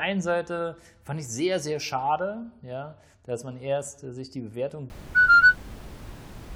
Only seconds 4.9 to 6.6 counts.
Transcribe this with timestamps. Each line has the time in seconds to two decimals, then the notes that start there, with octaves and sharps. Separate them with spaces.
5.15 F#6
5.28 F6
5.42 F#6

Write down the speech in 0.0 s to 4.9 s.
einen Seite fand ich sehr, sehr schade, ja, dass man erst sich die Bewertung